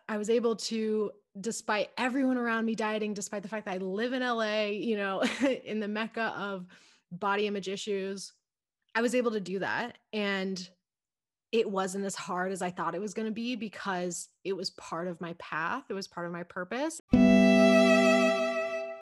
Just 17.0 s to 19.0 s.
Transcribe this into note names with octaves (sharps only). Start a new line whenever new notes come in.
G3 B3 G4 E5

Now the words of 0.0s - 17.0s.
I was able to, despite everyone around me dieting, despite the fact that I live in LA, you know, in the mecca of body image issues, I was able to do that. And it wasn't as hard as I thought it was going to be because it was part of my path. It was part of my purpose.